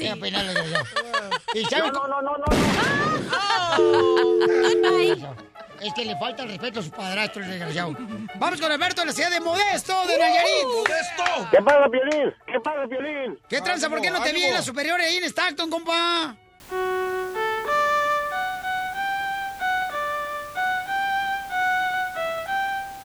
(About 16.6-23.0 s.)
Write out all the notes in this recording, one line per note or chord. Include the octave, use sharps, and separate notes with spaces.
F#4
A4
D5
F#5
F#5
G5
F#5
D5
F#5
G5
F#5
E5
G5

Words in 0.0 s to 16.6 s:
Deja peinarle, desgraciado. ¿Y No, sabe no, no, no, no. Es que le falta el respeto a su padrastro, el desgraciado. Vamos con Alberto en la ciudad de Modesto, de Nayarit. ¡Modesto! ¿Qué pasa, Violín? ¿Qué pasa, Violín? ¿Qué tranza? ¿Por qué no te vi en la superior ahí en Stockton, compa?